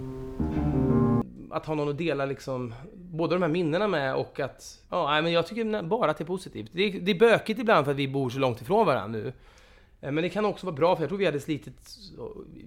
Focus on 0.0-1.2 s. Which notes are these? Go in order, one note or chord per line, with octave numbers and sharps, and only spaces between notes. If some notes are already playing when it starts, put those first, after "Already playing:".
Already playing: C3
D#2 D#3
D2 D3
C3
A#2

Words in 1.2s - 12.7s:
att ha någon att dela liksom både de här minnena med och att... Ja, men jag tycker bara att det är positivt. Det är, det är bökigt ibland för att vi bor så långt ifrån varandra nu. Eh, men det kan också vara bra för jag tror vi hade slitit